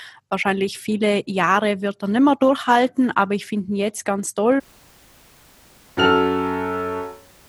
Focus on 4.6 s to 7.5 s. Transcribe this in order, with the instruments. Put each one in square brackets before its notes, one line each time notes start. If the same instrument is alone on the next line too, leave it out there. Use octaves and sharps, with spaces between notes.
[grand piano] F#2 F#4 A4 F6 F7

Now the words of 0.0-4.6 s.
wahrscheinlich viele Jahre wird er nicht mehr durchhalten, aber ich finde ihn jetzt ganz toll